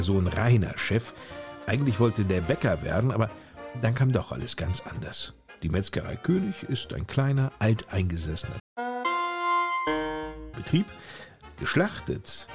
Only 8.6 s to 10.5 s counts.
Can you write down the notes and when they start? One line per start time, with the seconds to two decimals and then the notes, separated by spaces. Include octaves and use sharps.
8.78 B3
9.05 F4 C6
9.87 F1 D#3
10.23 A1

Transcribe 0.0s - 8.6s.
Sohn Rainer Chef. Eigentlich wollte der Bäcker werden, aber dann kam doch alles ganz anders. Die Metzgerei König ist ein kleiner, alteingesessener